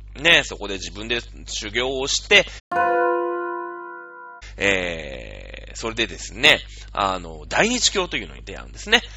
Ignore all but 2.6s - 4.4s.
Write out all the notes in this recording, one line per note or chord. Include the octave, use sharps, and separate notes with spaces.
F4 B4